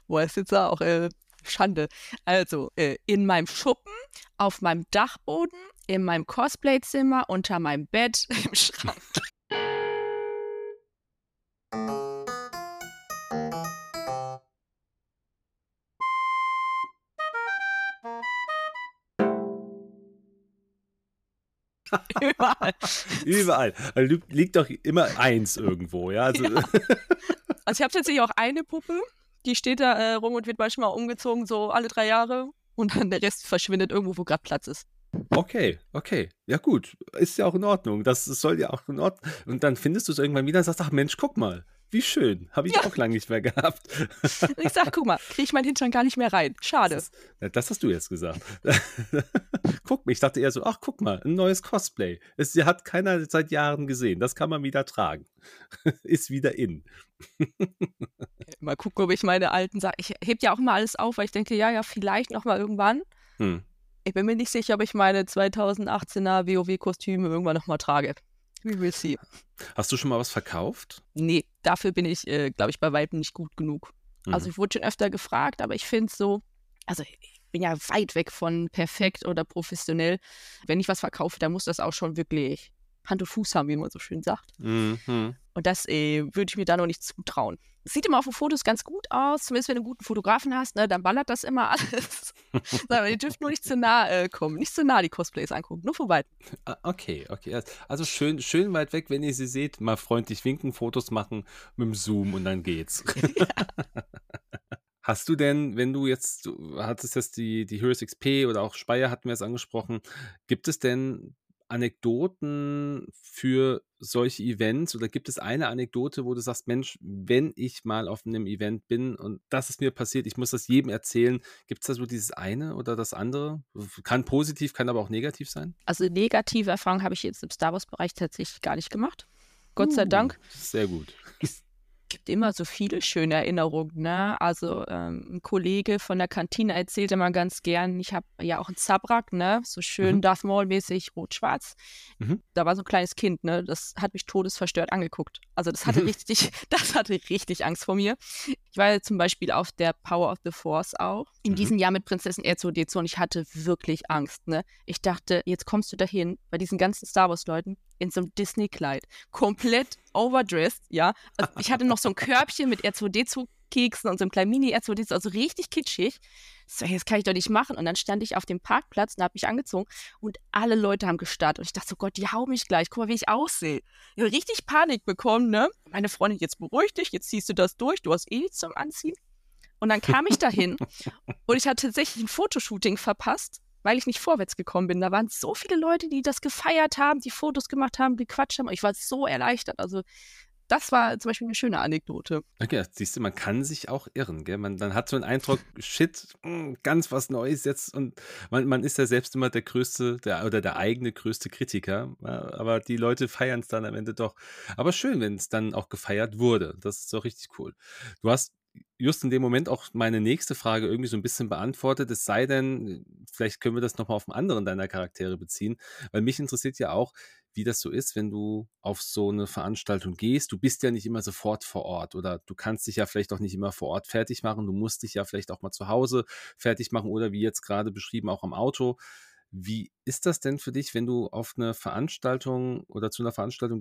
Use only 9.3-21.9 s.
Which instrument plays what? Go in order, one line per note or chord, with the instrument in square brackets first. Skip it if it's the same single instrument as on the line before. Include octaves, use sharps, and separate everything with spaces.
[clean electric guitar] G#4 A#4 F#5
[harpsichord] A2
C#3
B3
F4
F#5
D#5
D#2
E3
D#5
E4
C3
[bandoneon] C6
[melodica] D#5
A#4
G5
G5
A#3
B5
D#5
B5
[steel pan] G3 A3 E4 C5 F#5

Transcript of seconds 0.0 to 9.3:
Boah, ist jetzt auch äh, Schande. Also äh, in meinem Schuppen, auf meinem Dachboden, in meinem Cosplayzimmer, unter meinem Bett, im Schrank,